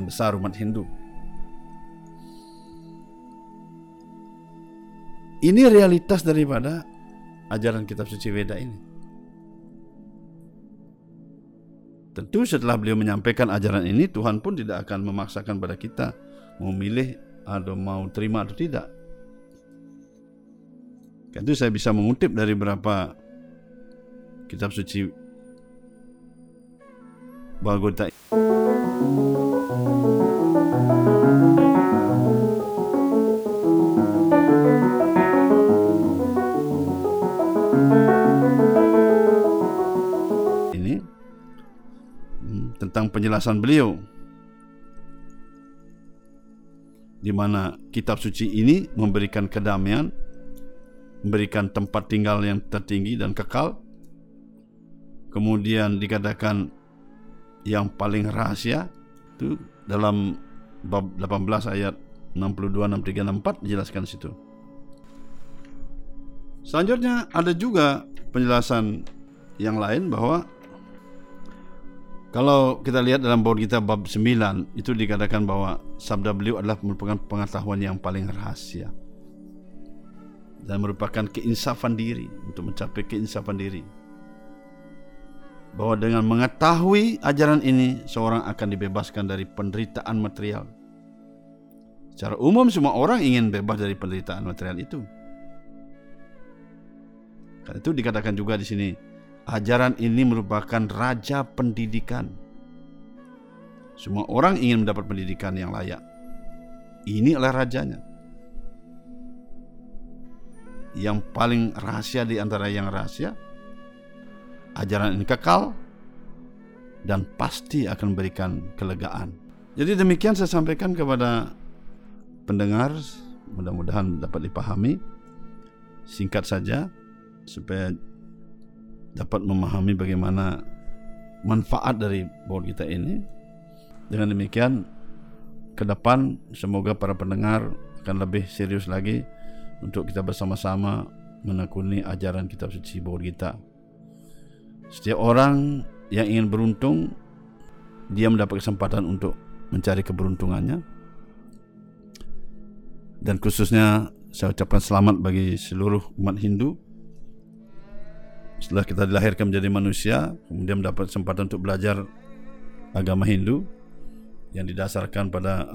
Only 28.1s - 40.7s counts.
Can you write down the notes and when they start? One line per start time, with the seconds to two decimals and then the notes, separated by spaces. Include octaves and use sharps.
28.32 A3
28.49 F#4
28.66 B3
28.84 F#3
29.00 C#3
29.17 G#3
29.35 C#4
29.52 B4
29.69 B2
29.86 C#4
30.03 A3
30.20 F#3
30.38 E3
30.55 D4
30.72 B2
30.89 E4
31.06 G#3
31.23 C#3
31.40 E3
31.57 C#4
31.75 F#3
31.92 G#2
32.08 B2
32.25 A3
32.42 G#3
32.60 G#4
32.77 F#3
32.93 C#4
33.11 A3
33.28 A4
33.46 G#3
33.63 E3
33.79 F#3
33.97 G#2
34.14 E3
34.31 D4
34.48 D3
34.65 B3
34.82 F#3
35.00 E4
35.16 F#3
35.33 C#4
35.50 G#3
35.68 G#2
35.85 E3
36.02 F#2
36.19 B3
36.36 F#4
36.54 D3
36.71 F#2
36.87 F#3
37.04 G#4
37.22 F#3
37.39 E4
37.55 G#3
37.73 C#3
37.91 A3
38.08 F#4
38.24 C#3
38.42 B3
38.58 A3
38.76 E4
38.93 A3
39.09 G#4
39.26 G#3
39.44 E4
39.61 F#3
39.78 F#4
39.95 F#3
40.13 E4
40.30 G#3
40.46 F#4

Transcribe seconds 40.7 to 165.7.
ini hmm, tentang penjelasan beliau di mana kitab suci ini memberikan kedamaian, memberikan tempat tinggal yang tertinggi dan kekal. Kemudian dikatakan yang paling rahasia itu dalam bab 18 ayat 62 63 64 dijelaskan situ. Selanjutnya ada juga penjelasan yang lain bahwa kalau kita lihat dalam bawah kita bab 9 itu dikatakan bahwa sabda beliau adalah merupakan pengetahuan yang paling rahasia dan merupakan keinsafan diri untuk mencapai keinsafan diri bahwa dengan mengetahui ajaran ini seorang akan dibebaskan dari penderitaan material Secara umum semua orang ingin bebas dari penderitaan material itu. Karena itu dikatakan juga di sini, ajaran ini merupakan raja pendidikan. Semua orang ingin mendapat pendidikan yang layak. Ini adalah rajanya. Yang paling rahasia di antara yang rahasia, ajaran ini kekal dan pasti akan memberikan kelegaan. Jadi demikian saya sampaikan kepada pendengar mudah-mudahan dapat dipahami. Singkat saja supaya dapat memahami bagaimana manfaat dari board kita ini. Dengan demikian ke depan semoga para pendengar akan lebih serius lagi untuk kita bersama-sama menekuni ajaran kitab suci board kita setiap orang yang ingin beruntung dia mendapat kesempatan untuk mencari keberuntungannya. Dan khususnya saya ucapkan selamat bagi seluruh umat Hindu. Setelah kita dilahirkan menjadi manusia kemudian mendapat kesempatan untuk belajar agama Hindu yang didasarkan pada